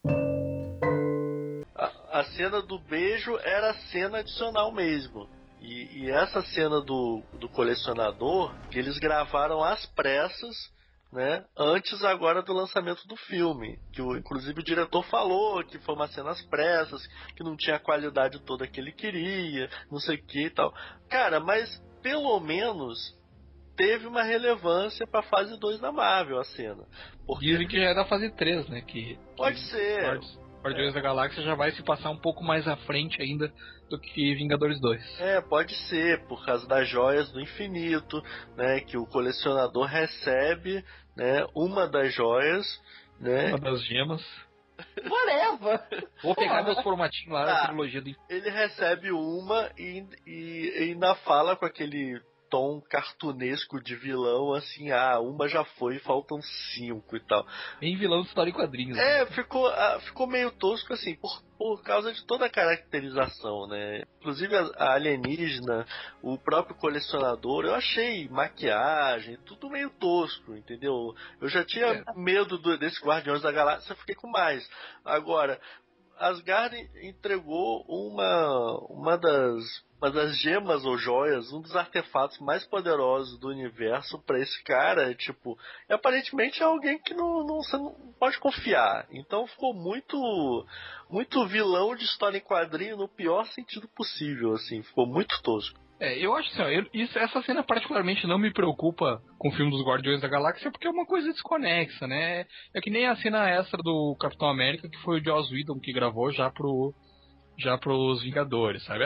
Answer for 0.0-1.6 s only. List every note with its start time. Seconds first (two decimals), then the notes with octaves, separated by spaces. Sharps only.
0.04 F#1 D5 E7
0.82 D3 B4 C6 B6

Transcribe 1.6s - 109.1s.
A, a cena do beijo era cena adicional mesmo. E, e, essa cena do, do colecionador, que eles gravaram às pressas né? Antes agora do lançamento do filme, que o, inclusive o diretor falou que foi uma cena às pressas, que não tinha a qualidade toda que ele queria, não sei o que e tal. Cara, mas pelo menos teve uma relevância para fase 2 da Marvel a cena. Porque... Dizem que já é da fase 3, né? Que, Pode que ser. Guardiões é. da Galáxia já vai se passar um pouco mais à frente ainda do que Vingadores 2. É, pode ser, por causa das joias do infinito, né? Que o colecionador recebe, né? Uma das joias, né? Uma das gemas. Whatever! Vou pegar meus formatinhos lá ah, trilogia do Ele recebe uma e, e ainda fala com aquele tom cartunesco de vilão, assim, ah, uma já foi, faltam cinco e tal. Em vilão de história em quadrinhos. É, né? ficou, ah, ficou meio tosco, assim, por, por causa de toda a caracterização, né? Inclusive a, a alienígena, o próprio colecionador, eu achei maquiagem, tudo meio tosco, entendeu? Eu já tinha é. medo do, desse Guardiões da Galáxia, fiquei com mais. Agora, Asgard entregou uma, uma das uma das gemas ou joias, um dos artefatos mais poderosos do universo para esse cara, tipo, e aparentemente é alguém que não, não, você não pode confiar. Então ficou muito muito vilão de história em quadrinho no pior sentido possível, assim, ficou muito tosco. É, eu acho assim, ó, eu, isso, essa cena particularmente não me preocupa com o filme dos Guardiões da Galáxia, porque é uma coisa desconexa, né? É que nem a cena extra do Capitão América, que foi o Joss Whedon que gravou já pro, já pros Vingadores, sabe?